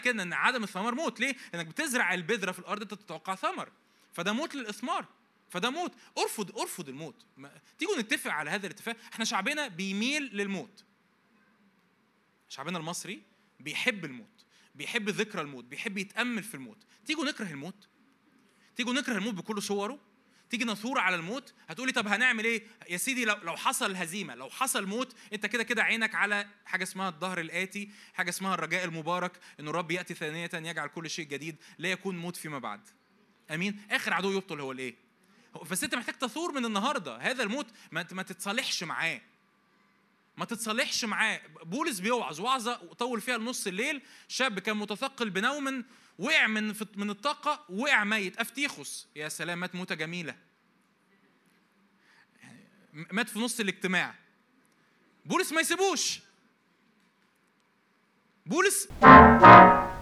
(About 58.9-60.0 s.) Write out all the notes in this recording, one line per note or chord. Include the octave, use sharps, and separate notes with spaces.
D#2 D3 G3 C4
A#2 F#3 B3 D#4 G#4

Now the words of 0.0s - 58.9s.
كده إن عدم الثمر موت. ليه؟ لأنك بتزرع البذرة في الأرض أنت تتوقع ثمر. فده موت للإثمار. فده موت. أرفض أرفض الموت. تيجوا نتفق على هذا الاتفاق. إحنا شعبنا بيميل للموت. شعبنا المصري بيحب الموت. بيحب ذكرى الموت. بيحب يتأمل في الموت. تيجوا نكره الموت. تيجوا نكره الموت بكل صوره. تيجي نثور على الموت هتقولي طب هنعمل إيه؟ يا سيدي لو لو حصل هزيمة لو حصل موت أنت كده كده عينك على حاجة اسمها الظهر الآتي حاجة اسمها الرجاء المبارك إن الرب يأتي ثانية يجعل كل شيء جديد لا يكون موت فيما بعد. آمين؟ آخر عدو يبطل هو الإيه؟ بس أنت محتاج تثور من النهارده. هذا الموت ما تتصالحش معاه. ما تتصالحش معاه. بولس بيوعظ وعظة وطول فيها لنص الليل شاب كان متثقل بنوم وقع من من الطاقة وقع ميت. أفتيخوس. يا سلام مات موتة جميلة. يعني مات في نص الاجتماع. بولس ما يسيبوش. بولس